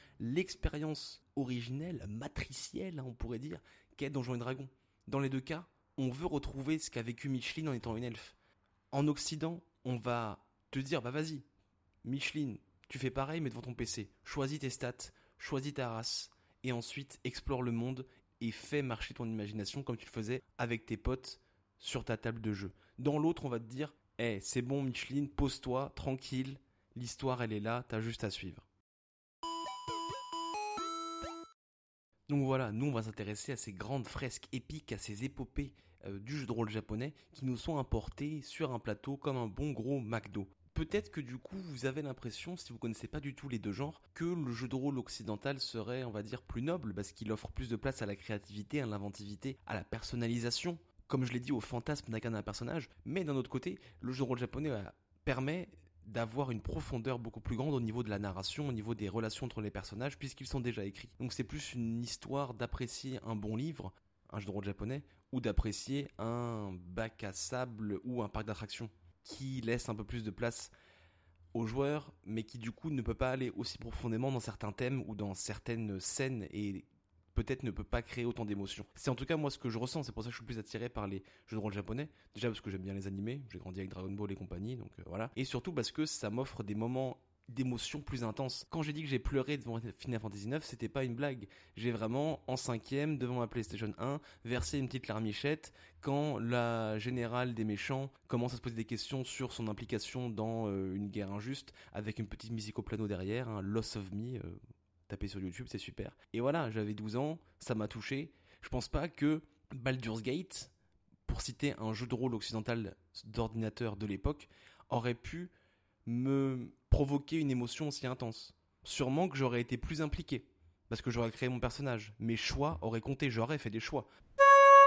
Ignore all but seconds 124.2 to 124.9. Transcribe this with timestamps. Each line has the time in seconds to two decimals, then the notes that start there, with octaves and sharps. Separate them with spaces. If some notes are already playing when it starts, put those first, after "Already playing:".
124.40 C#5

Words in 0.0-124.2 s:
l'expérience originelle, matricielle, hein, on pourrait dire, qu'est Donjons et Dragons. Dans les deux cas, on veut retrouver ce qu'a vécu Micheline en étant une elfe. En Occident, on va te dire, bah vas-y, Micheline, tu fais pareil mais devant ton PC. Choisis tes stats, choisis ta race, et ensuite explore le monde et fais marcher ton imagination comme tu le faisais avec tes potes sur ta table de jeu. Dans l'autre, on va te dire Eh, c'est bon, Micheline, pose-toi, tranquille, l'histoire elle est là, t'as juste à suivre. Donc voilà, nous on va s'intéresser à ces grandes fresques épiques, à ces épopées euh, du jeu de rôle japonais qui nous sont importées sur un plateau comme un bon gros McDo peut-être que du coup vous avez l'impression, si vous connaissez pas du tout les deux genres, que le jeu de rôle occidental serait, on va dire, plus noble parce qu'il offre plus de place à la créativité, à l'inventivité, à la personnalisation, comme je l'ai dit, au fantasme d'incarner un personnage. Mais d'un autre côté, le jeu de rôle japonais euh, permet d'avoir une profondeur beaucoup plus grande au niveau de la narration, au niveau des relations entre les personnages, puisqu'ils sont déjà écrits. Donc c'est plus une histoire d'apprécier un bon livre, un jeu de rôle japonais, ou d'apprécier un bac à sable ou un parc d'attractions qui laisse un peu plus de place aux joueurs, mais qui du coup ne peut pas aller aussi profondément dans certains thèmes ou dans certaines scènes et peut-être ne peut pas créer autant d'émotions. C'est en tout cas moi ce que je ressens, c'est pour ça que je suis plus attiré par les jeux de rôle japonais. Déjà parce que j'aime bien les animés, j'ai grandi avec Dragon Ball et compagnie, donc euh, voilà. Et surtout parce que ça m'offre des moments d'émotions plus intenses. Quand j'ai dit que j'ai pleuré devant Final Fantasy IX, c'était pas une blague. J'ai vraiment, en cinquième, devant ma PlayStation 1, versé une petite larmichette quand la générale des méchants commence à se poser des questions sur son implication dans euh, une guerre injuste, avec une petite musique au piano derrière, un Loss of Me, euh, Taper sur YouTube, c'est super. Et voilà, j'avais 12 ans, ça m'a touché. Je pense pas que Baldur's Gate, pour citer un jeu de rôle occidental d'ordinateur de l'époque, aurait pu me provoquer une émotion aussi intense. Sûrement que j'aurais été plus impliqué. Parce que j'aurais créé mon personnage. Mes choix auraient compté, j'aurais fait des choix.